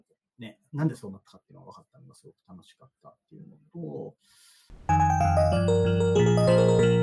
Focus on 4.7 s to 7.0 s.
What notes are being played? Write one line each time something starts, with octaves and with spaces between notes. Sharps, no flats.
F2 D#3 G#5
G#5
G5
F2 D#3 F5
D#5
G2 F3 D5
A#4
G2 F3
A#4
A#2 F3 G#4
G#4
D#5
A#2 F3 C5
A#4
A#4
A#2 F3 A#4